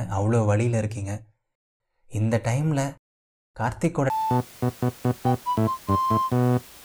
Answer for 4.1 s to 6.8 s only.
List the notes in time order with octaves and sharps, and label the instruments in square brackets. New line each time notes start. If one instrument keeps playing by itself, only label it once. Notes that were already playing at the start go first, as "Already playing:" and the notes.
Already playing: [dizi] A5
[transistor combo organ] B2
B2
B2
B2
[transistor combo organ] B2 [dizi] G5
[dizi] B5
[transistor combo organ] A2
[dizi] C6
[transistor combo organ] G2 [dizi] C6
[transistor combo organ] A2
B2